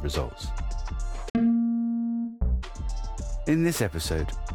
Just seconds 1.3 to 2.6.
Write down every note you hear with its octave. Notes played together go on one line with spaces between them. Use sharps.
A#3
B1